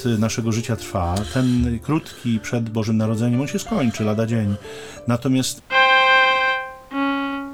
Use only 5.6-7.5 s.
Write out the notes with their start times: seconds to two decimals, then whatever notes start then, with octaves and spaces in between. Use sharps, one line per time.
5.71 C5 G5
6.93 C#4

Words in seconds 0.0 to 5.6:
y, naszego życia trwa. Ten krótki przed Bożym Narodzeniem, on się skończy lada dzień. Natomiast